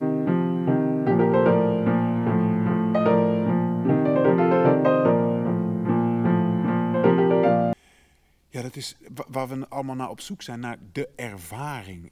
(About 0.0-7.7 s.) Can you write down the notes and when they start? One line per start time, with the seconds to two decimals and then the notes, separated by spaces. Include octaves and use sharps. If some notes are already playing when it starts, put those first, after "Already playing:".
Already playing: C3 D#3
0.26 C3 F3
0.67 C3 D#3
1.06 A#2 G4
1.10 F3
1.19 G4 A#4
1.33 A4 C5
1.46 A2 F3 A#4 D5
1.86 A#2 F3
2.26 A2 F3
2.66 A2 F3
2.95 D#5
3.05 A2 F3 A#4 D5
3.46 A#2 F3
3.85 C3 D#3
4.05 D5
4.16 C5
4.24 C3 F3 G4 A#4
4.38 F4 A4
4.51 A4 C5
4.65 C3 D#3 A#4 D5
4.85 C5 D#5
5.05 A#2 F3 A#4 D5
5.45 A2 F3
5.85 A#2 F3
6.24 A2 F3
6.64 A#2 F3
6.94 C5
7.03 C3 F3 G4 A#4
7.18 G4 A#4
7.30 A#4 D5
7.43 A#2 F3 D5 F5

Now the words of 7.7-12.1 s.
ja, dat is waar we allemaal naar op zoek zijn, naar de ervaring.